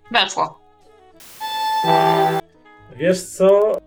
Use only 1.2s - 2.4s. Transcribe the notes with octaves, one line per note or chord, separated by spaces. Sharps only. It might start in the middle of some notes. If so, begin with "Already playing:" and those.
A5
E3 G4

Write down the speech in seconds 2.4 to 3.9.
Wiesz co?